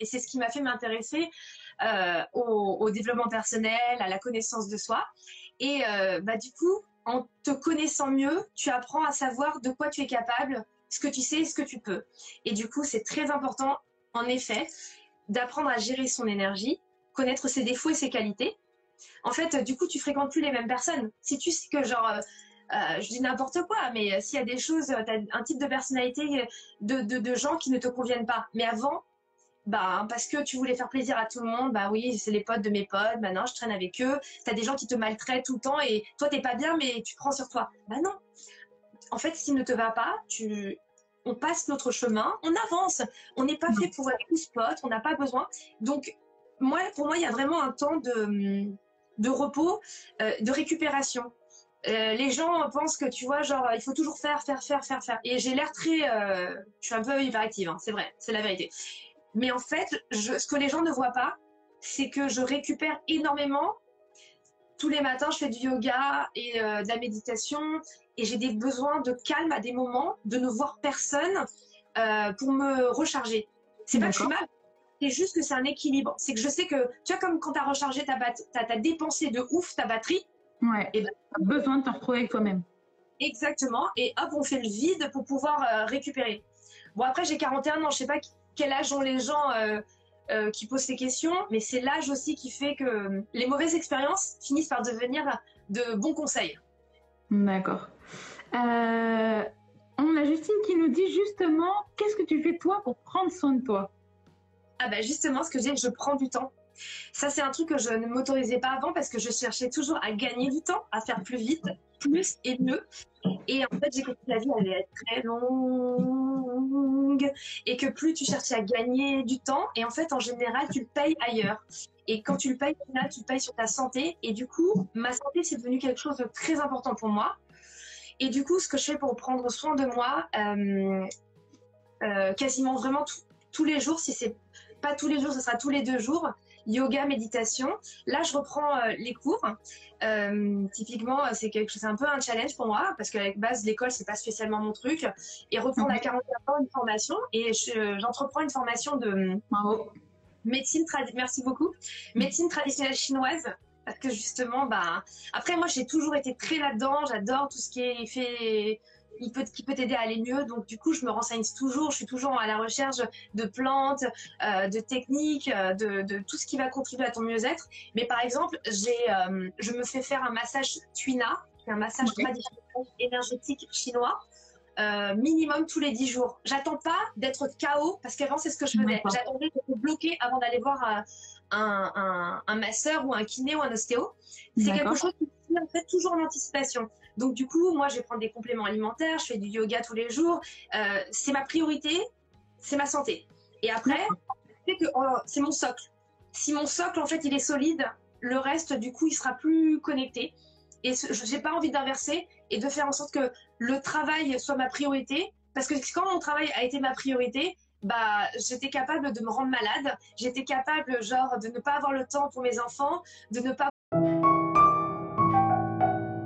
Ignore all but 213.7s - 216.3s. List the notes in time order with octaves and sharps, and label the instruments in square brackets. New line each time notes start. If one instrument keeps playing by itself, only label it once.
[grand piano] C#3 E3 E5
C#6
D6
A2 E3 C#6
G5
F#5
F#5